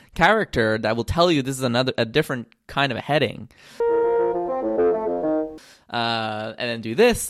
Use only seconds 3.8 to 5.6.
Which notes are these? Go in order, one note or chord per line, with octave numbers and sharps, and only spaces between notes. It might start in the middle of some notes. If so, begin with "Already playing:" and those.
Already playing: A#4
A2
F3
F3
F3
C4
A2
F2
A3
F2
D#3